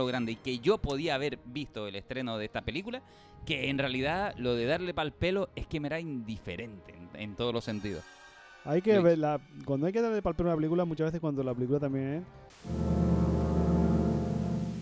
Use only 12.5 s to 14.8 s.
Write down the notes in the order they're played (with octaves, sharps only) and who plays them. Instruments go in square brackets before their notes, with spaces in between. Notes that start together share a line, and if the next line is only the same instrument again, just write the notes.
[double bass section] D#2 B2 E3 F3 G#3 A3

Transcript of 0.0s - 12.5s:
lo grande y que yo podía haber visto el estreno de esta película, que en realidad lo de darle pal pelo es que me era indiferente en, en todos los sentidos. Hay que ver la, cuando hay que darle palpero a una película, muchas veces cuando la película también